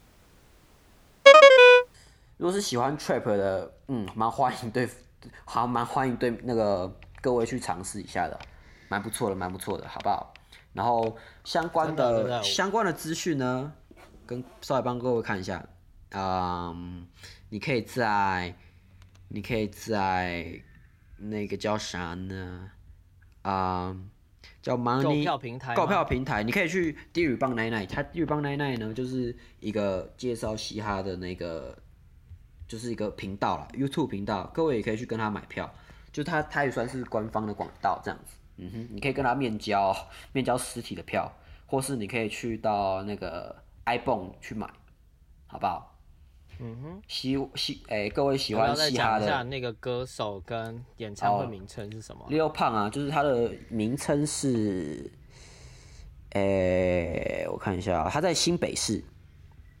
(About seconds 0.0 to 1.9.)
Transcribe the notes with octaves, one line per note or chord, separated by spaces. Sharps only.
C#5
D#5
C#5
C5
B4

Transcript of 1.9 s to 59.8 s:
如果是喜欢 trap 的，嗯，蛮欢迎对，好，蛮欢迎对那个各位去尝试一下的，蛮不错的，蛮不错的，好不好？然后相关的，的相关的资讯呢，跟稍微帮各位看一下。嗯，你可以在，你可以在那个叫啥呢？嗯，叫 Money 购票平台。购票平台，你可以去 D-Rebang99，它 D-Rebang99 呢，就是一个介绍嘻哈的那个，就是一个频道啦，YouTube 频道。各位也可以去跟他买票，就他他也算是官方的广告这样子。嗯哼，你可以跟他面交，面交实体的票，或是你可以去到那个 ibon 去买，好不好？嗯哼，喜喜哎、欸，各位喜欢嘻哈的，讲一下那个歌手跟演唱会名称是什么？Lil Pump 啊，就是他的名称是，哎、欸，我看一下，他在新北市。